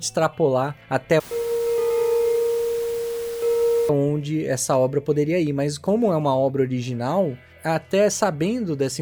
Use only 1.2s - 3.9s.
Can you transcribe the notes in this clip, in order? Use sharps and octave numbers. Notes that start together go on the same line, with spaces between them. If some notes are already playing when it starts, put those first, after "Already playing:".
A#4
A#4
A4
A#4
A#4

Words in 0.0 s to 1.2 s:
extrapolar até